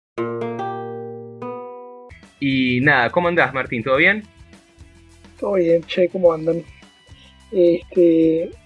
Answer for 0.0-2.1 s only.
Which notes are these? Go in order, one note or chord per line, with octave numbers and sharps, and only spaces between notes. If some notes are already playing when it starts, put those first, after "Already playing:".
A#2
A#3
G4
B3